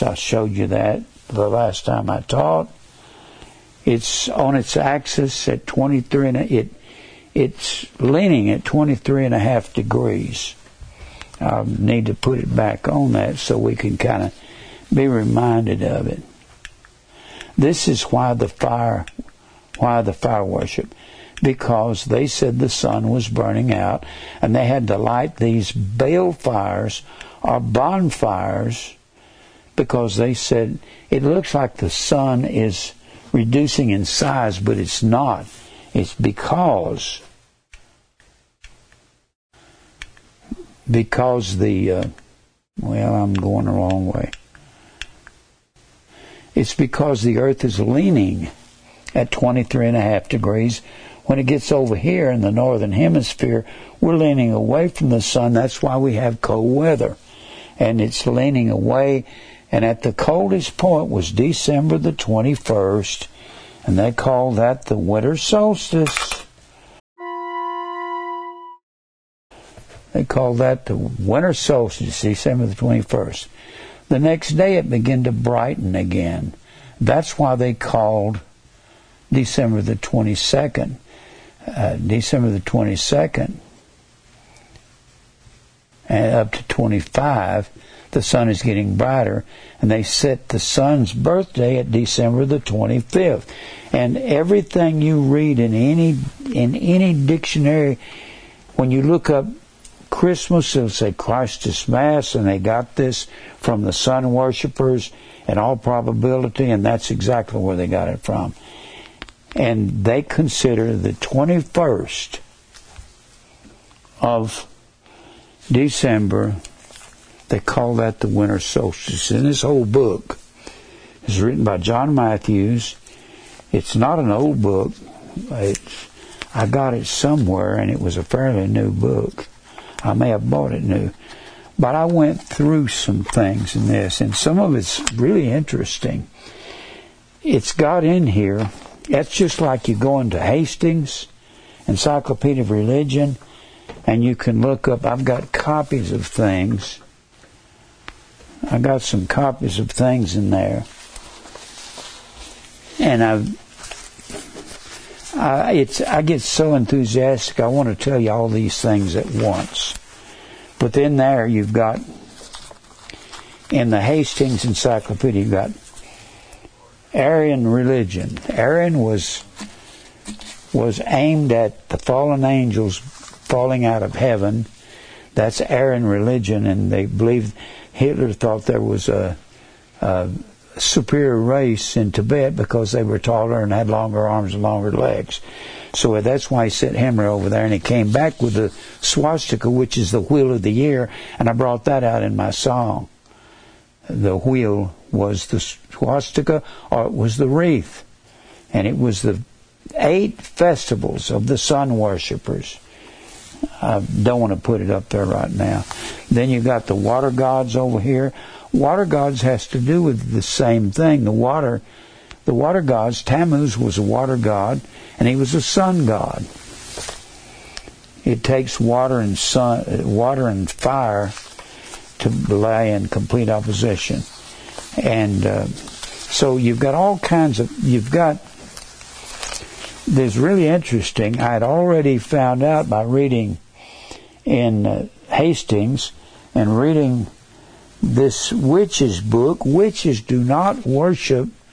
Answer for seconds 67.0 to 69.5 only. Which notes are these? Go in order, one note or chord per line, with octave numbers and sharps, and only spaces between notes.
F4 B5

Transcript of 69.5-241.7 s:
They call that the winter solstice, December the 21st. The next day it began to brighten again. That's why they called December the 22nd. Uh, December the 22nd and up to 25, the sun is getting brighter, and they set the sun's birthday at December the 25th. And everything you read in any in any dictionary, when you look up Christmas, it'll say Christus Mass, and they got this from the sun worshippers in all probability, and that's exactly where they got it from. And they consider the 21st of December, they call that the winter solstice. And this whole book is written by John Matthews. It's not an old book. It's, I got it somewhere, and it was a fairly new book. I may have bought it new. But I went through some things in this, and some of it's really interesting. It's got in here, that's just like you go into Hastings, Encyclopedia of Religion, and you can look up, I've got copies of things. I got some copies of things in there. And I've I, it's, I get so enthusiastic. I want to tell you all these things at once. But then there you've got, in the Hastings Encyclopedia, you've got Aryan religion. Aryan was, was aimed at the fallen angels falling out of heaven. That's Aryan religion, and they believed Hitler thought there was a, a superior race in Tibet because they were taller and had longer arms and longer legs. So that's why he sent Himmler over there, and he came back with the swastika, which is the wheel of the year, and I brought that out in my song. The wheel was the swastika, or it was the wreath, and it was the eight festivals of the sun worshippers. I don't want to put it up there right now. Then you got the water gods over here. Water gods has to do with the same thing. The water, the water gods. Tammuz was a water god, and he was a sun god. It takes water and sun, water and fire to lay in complete opposition, and uh, so you've got all kinds of. You've got. There's really interesting. I had already found out by reading in uh, Hastings and reading this witches book, witches do not worship